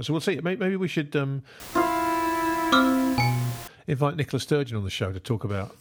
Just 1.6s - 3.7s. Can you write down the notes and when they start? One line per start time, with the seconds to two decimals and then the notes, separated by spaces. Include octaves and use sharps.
1.75 E4 F4 F5
2.72 C4 D6 E6 F6
3.18 B2 G#5 C#7